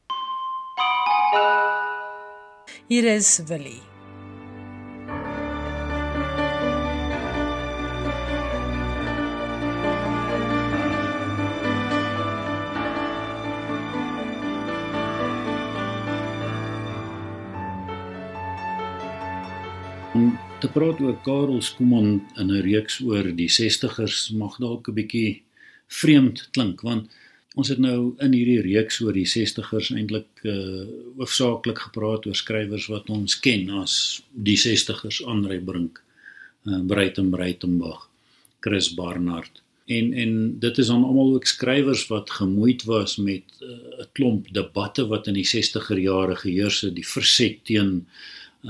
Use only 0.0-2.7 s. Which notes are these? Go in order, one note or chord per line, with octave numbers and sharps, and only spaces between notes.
C6
F#5 B5 C6 D#6 D7 F#7
F#5 G#5
G#4 D#5 B5 E6 F#6 E7